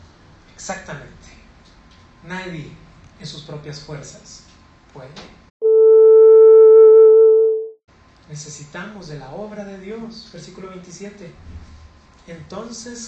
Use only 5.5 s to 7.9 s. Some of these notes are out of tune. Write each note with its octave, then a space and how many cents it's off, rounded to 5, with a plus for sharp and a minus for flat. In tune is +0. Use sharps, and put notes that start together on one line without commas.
A4 +5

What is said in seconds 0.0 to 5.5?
Exactamente. Nadie en sus propias fuerzas puede.